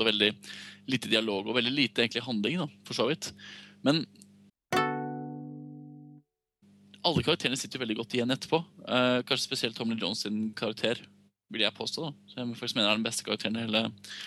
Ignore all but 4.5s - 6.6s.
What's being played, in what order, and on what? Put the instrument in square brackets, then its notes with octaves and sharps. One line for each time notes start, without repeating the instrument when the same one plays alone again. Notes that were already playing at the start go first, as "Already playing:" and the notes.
[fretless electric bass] D3 B3 [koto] F#4 A4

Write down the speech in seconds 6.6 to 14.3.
alle karakterene sitter jo veldig godt igjen etterpå. Eh, kanskje spesielt Tom Lee Jones sin karakter, vil jeg påstå. da. Så jeg faktisk mener er den beste karakteren i hele,